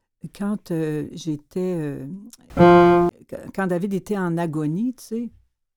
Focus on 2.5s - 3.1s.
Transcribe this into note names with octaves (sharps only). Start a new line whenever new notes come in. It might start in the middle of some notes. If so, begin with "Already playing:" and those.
F3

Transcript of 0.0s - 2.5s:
quand euh, j'étais, euh,